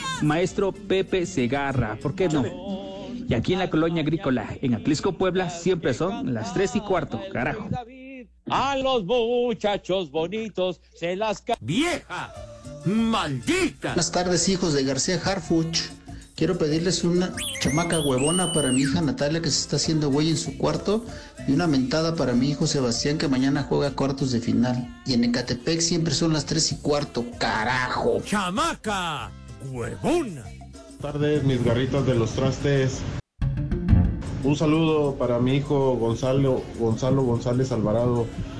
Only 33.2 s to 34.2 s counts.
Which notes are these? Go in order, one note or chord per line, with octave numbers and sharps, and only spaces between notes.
C#3
D3
F3
A#1 F2
E3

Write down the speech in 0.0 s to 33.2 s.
maestro Pepe Segarra. ¿Por qué no? Y aquí en la colonia agrícola, en Atlisco, Puebla, siempre son las tres y cuarto, carajo. A los muchachos bonitos se las... ¡Vieja! ¡Maldita! Buenas tardes, hijos de García Harfuch. Quiero pedirles una chamaca huevona para mi hija Natalia que se está haciendo güey en su cuarto y una mentada para mi hijo Sebastián que mañana juega cuartos de final. Y en Ecatepec siempre son las tres y cuarto, carajo. ¡Chamaca! ¡Huevona! Buenas tardes, mis garritas de los trastes.